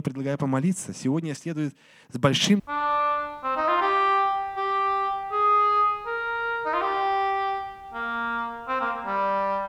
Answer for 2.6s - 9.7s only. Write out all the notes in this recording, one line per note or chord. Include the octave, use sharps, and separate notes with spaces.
D4
C4
D#4
F4
G4
G4
G#4
A#4
D#4
F4
G4
A#3
C4
A#3
G3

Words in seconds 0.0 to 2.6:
предлагаю помолиться. Сегодня следует с большим